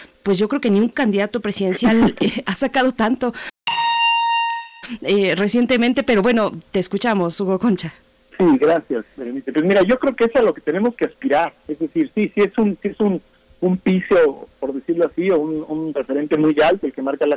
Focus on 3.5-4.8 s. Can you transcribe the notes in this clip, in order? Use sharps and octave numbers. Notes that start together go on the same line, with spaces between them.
A#5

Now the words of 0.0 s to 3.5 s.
pues yo creo que ni un candidato presidencial eh, ha sacado tanto